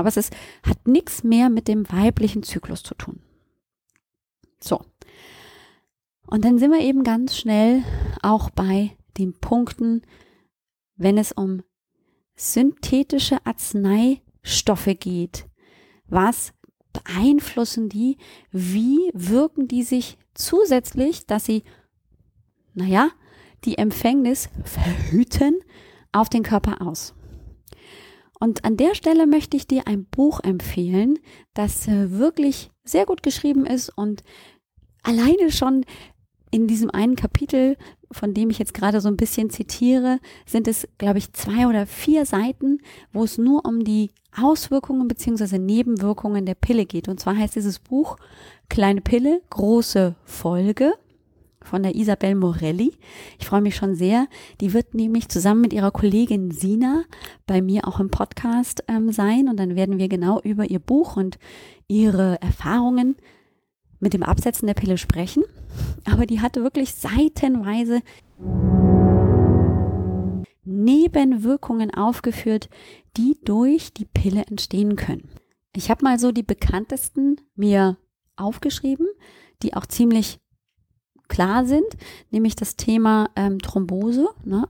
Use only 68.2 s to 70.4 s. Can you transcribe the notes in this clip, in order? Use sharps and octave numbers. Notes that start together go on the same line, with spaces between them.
B1 E2 G2 F#3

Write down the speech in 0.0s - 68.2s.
Aber es ist, hat nichts mehr mit dem weiblichen Zyklus zu tun. So. Und dann sind wir eben ganz schnell auch bei den Punkten, wenn es um synthetische Arzneistoffe geht. Was beeinflussen die? Wie wirken die sich zusätzlich, dass sie, naja, die Empfängnis verhüten auf den Körper aus? Und an der Stelle möchte ich dir ein Buch empfehlen, das äh, wirklich sehr gut geschrieben ist und alleine schon in diesem einen Kapitel, von dem ich jetzt gerade so ein bisschen zitiere, sind es, glaube ich, zwei oder vier Seiten, wo es nur um die Auswirkungen beziehungsweise Nebenwirkungen der Pille geht. Und zwar heißt dieses Buch Kleine Pille, große Folge von der Isabel Morelli. Ich freue mich schon sehr. Die wird nämlich zusammen mit ihrer Kollegin Sina bei mir auch im Podcast ähm, sein und dann werden wir genau über ihr Buch und ihre Erfahrungen mit dem Absetzen der Pille sprechen. Aber die hatte wirklich seitenweise